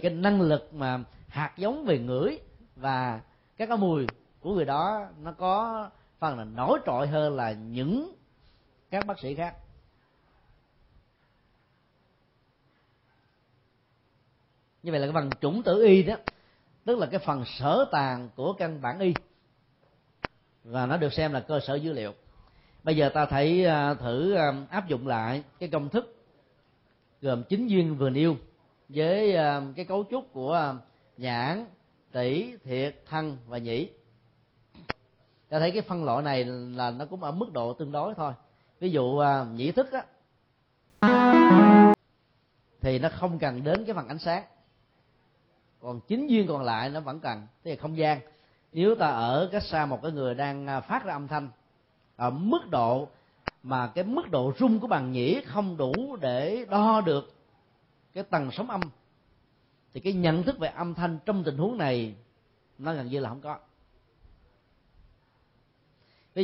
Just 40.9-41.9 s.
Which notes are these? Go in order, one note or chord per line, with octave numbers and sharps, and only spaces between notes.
G#3
B3
E4
F#3
G#3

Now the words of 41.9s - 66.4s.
thì nó không cần đến cái phần ánh sáng. Còn chính duyên còn lại nó vẫn cần, tức là không gian. Nếu ta ở cách xa một cái người đang phát ra âm thanh ở mức độ mà cái mức độ rung của bàn nhĩ không đủ để đo được cái tầng sóng âm, thì cái nhận thức về âm thanh trong tình huống này nó gần như là không có. Ví